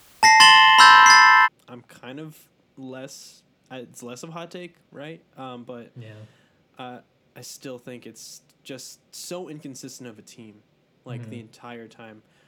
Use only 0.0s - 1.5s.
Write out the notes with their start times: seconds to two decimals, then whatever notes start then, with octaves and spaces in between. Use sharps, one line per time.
0.23 A5 A#6 C7
0.40 C6 A6 E7 F#7 G7
0.78 B5 C6 E6 G6 A6
1.06 A6 C7